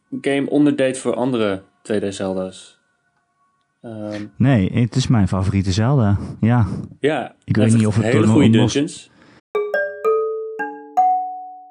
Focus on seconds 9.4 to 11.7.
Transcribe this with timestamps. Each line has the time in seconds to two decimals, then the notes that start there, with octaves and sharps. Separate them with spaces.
9.55 G#4
9.74 D5
10.05 A4
10.59 D4
10.97 F#5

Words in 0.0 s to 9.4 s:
game onderdeed voor andere 2D Zelda's. Ehm, Nee, het is mijn favoriete Zelda. Ja, ja, Ik weet niet of het hele goede dungeons.